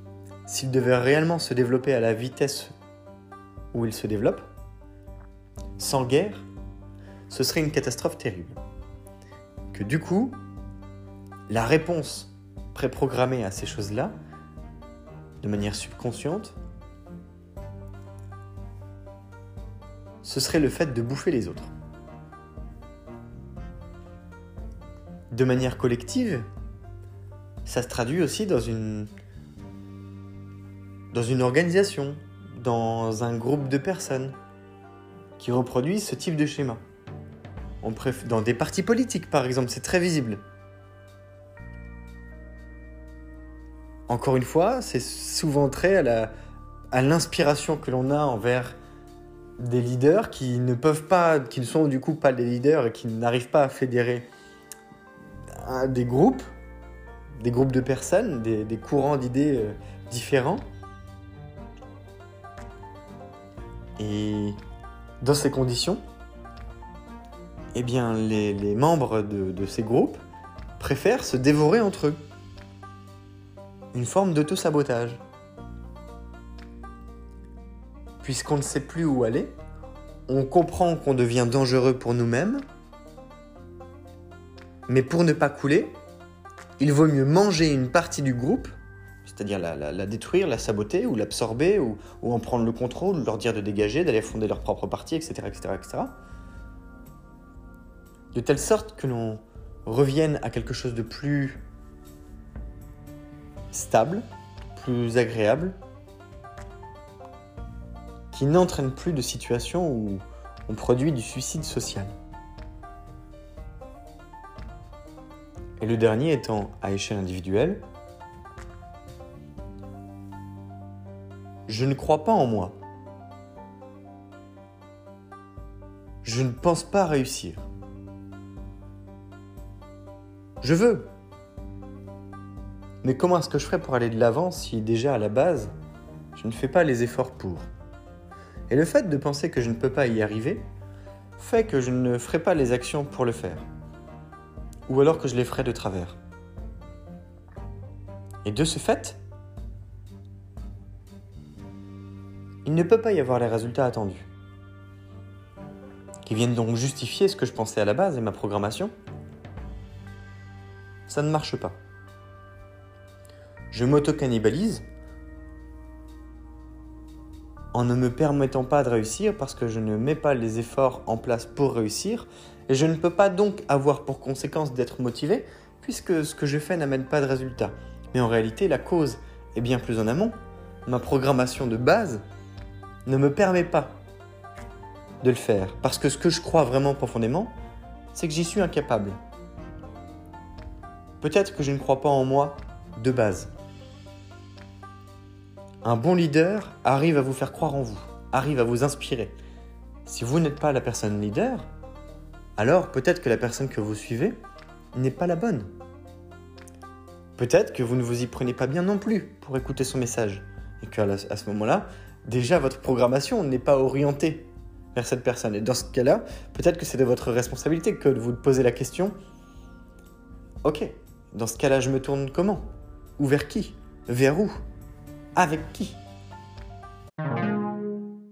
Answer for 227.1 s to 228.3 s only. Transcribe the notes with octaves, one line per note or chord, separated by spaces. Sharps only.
D#3
C#3
A#2
F3
G#3